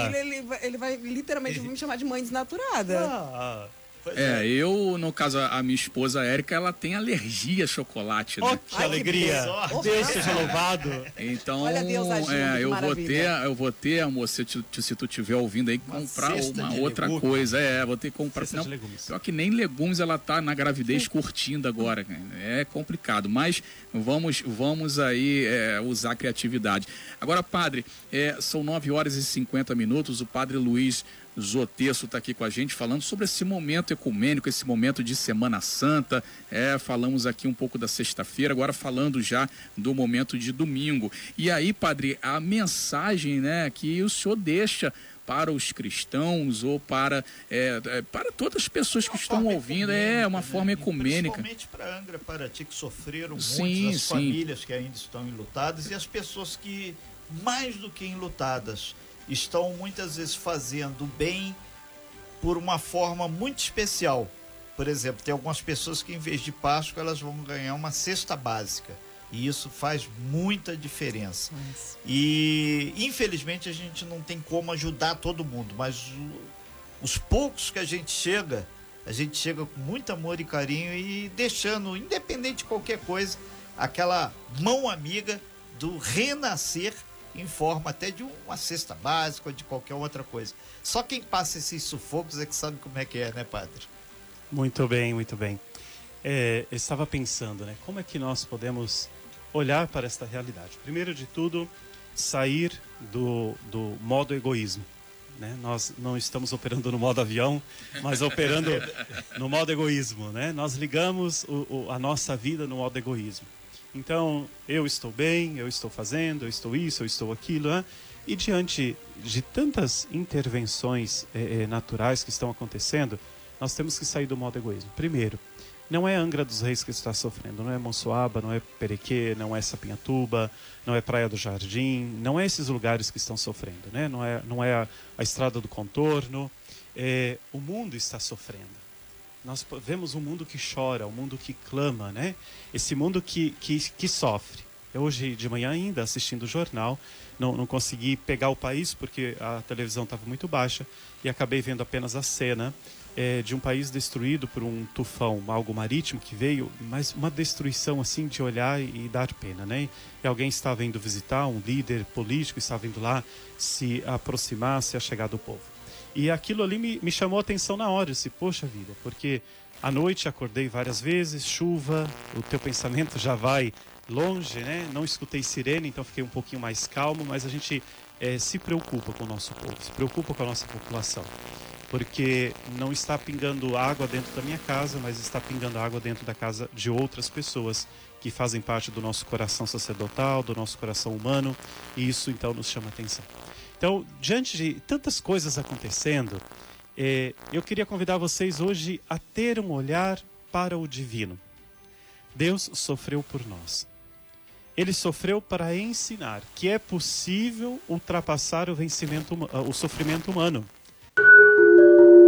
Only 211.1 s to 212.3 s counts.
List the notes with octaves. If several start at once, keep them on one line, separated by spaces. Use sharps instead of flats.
G#4 F#6
G#4
F4
D5
F4